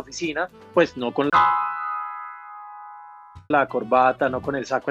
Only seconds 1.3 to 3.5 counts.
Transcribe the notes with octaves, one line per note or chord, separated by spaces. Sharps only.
G#5 B5 C6 D#6 E6 F#6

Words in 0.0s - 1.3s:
oficina, pues no con